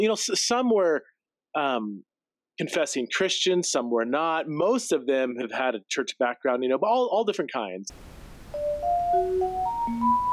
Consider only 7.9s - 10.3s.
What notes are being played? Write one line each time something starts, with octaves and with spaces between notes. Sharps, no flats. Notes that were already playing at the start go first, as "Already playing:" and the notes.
D5
F5
F5
F#4
F#5
A#5
A#3
B5